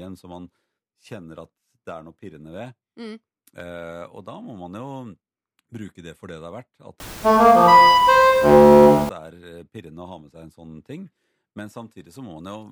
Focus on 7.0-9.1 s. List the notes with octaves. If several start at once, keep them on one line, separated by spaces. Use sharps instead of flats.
A3
A#3
F3
B5
C5
D2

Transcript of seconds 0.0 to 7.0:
en som man kjenner at det er noe pirrende ved. Mm. Eh, Og da må man jo bruke det for det det er verdt, at